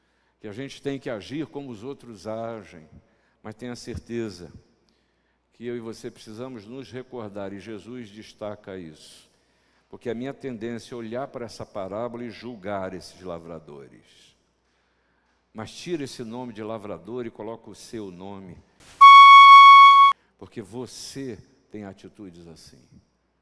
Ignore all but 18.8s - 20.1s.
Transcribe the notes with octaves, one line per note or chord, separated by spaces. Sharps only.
C#6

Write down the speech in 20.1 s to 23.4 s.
porque você tem atitudes assim.